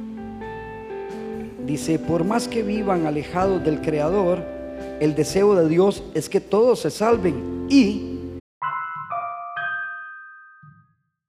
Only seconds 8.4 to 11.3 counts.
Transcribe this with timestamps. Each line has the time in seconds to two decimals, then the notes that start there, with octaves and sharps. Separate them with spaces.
8.62 B5 C6 E6 F#6
9.10 F5 D6 D#6
9.56 D#6 G6 G#6